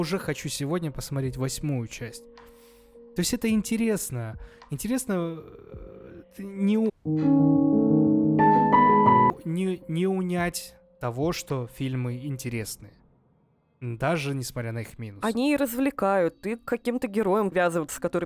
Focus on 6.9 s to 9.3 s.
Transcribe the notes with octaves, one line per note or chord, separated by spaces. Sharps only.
D#3
C#4
D#3
D#3
A3
D#3
D#3
D#3
G#3 A5
B3
B3 B5
G#3
B2 B5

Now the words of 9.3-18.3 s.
не, не унять того, что фильмы интересные. Даже несмотря на их минусы. Они и развлекают, и к каким-то героям ввязываться, который